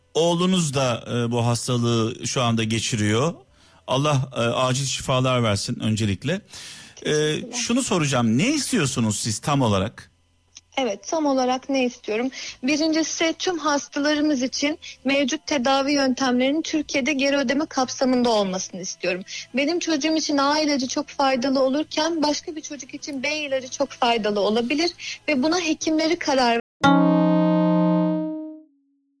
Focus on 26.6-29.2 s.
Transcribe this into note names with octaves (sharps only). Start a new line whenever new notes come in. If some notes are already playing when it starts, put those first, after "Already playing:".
F3 C#4 D#4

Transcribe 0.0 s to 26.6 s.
oğlunuz da e, bu hastalığı şu anda geçiriyor. Allah e, acil şifalar versin öncelikle. E, şunu soracağım. Ne istiyorsunuz siz tam olarak? Evet tam olarak ne istiyorum? Birincisi tüm hastalarımız için mevcut tedavi yöntemlerinin Türkiye'de geri ödeme kapsamında olmasını istiyorum. Benim çocuğum için A ilacı çok faydalı olurken başka bir çocuk için B ilacı çok faydalı olabilir ve buna hekimleri karar